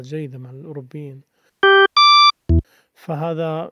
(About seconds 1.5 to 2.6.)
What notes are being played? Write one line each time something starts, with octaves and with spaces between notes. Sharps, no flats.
G4
D6
E2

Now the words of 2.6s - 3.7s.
فهذا